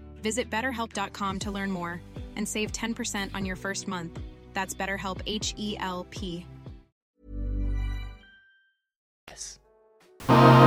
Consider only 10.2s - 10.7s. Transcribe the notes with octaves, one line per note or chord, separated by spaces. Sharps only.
C3 F3 A#3 D#4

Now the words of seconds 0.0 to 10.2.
Visit betterhelp.com to learn more and save 10% on your first month. That's BetterHelp H E L P. Yes.